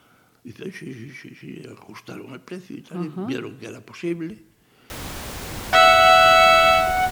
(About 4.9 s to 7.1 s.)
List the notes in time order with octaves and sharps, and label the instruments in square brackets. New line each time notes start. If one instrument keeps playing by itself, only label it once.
[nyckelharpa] E5 [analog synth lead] F#5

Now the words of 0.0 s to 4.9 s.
E dice, sí, sí, sí, sí, ajustaron el precio e tal, uh -huh. y vieron que era posible.